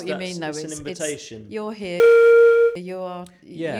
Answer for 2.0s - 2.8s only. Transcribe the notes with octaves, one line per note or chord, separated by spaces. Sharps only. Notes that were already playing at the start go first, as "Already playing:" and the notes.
Already playing: A#4